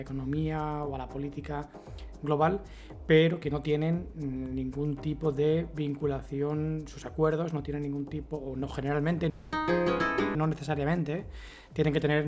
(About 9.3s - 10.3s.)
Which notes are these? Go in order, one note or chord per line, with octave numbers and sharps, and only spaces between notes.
D#4
F3 G#4
G#3 B3 C#4
E4 A4 D#5
G3 G#3 D4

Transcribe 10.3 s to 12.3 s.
no necesariamente, tienen que tener